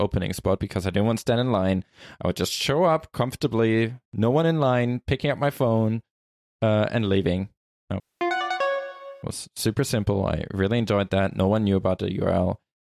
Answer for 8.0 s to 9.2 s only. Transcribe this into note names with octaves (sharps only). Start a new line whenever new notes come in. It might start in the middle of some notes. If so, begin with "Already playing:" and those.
F4
F#5
D5
F#5
C#5